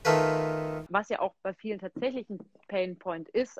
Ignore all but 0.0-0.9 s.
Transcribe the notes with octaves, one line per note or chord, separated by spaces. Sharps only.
D#3 A3 F4 B4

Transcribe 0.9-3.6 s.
was ja auch bei vielen tatsächlich ein Painpoint ist,